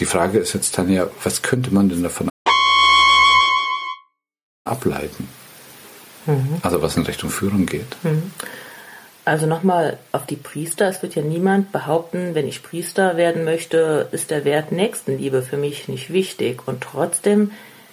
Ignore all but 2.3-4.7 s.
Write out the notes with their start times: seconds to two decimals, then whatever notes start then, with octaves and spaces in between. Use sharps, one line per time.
2.46 C6 C#6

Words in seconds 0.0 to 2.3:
die Frage ist jetzt dann ja, was könnte man denn davon